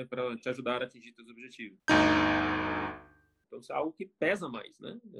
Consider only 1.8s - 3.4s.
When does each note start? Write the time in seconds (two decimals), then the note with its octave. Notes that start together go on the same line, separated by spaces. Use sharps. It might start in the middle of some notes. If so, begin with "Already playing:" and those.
1.88 G1 D2 D#4 G6